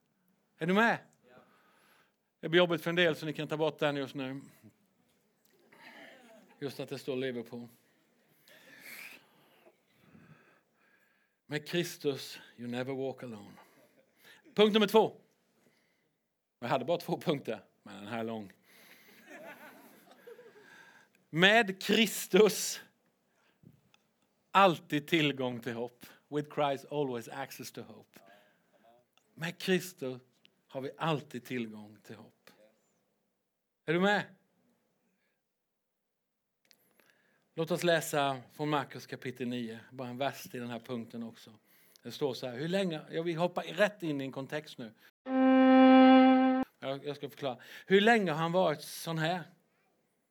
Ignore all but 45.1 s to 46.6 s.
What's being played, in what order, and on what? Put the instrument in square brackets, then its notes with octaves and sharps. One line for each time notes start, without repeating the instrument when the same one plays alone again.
[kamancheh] C4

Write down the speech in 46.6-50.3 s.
Jag ska förklara. Hur länge har han varit sån här?